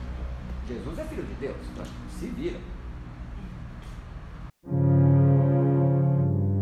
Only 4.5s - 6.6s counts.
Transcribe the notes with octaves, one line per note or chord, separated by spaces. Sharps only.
G2 C#3 F3
G2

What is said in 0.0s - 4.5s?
Jesus é filho de Deus, então se vira.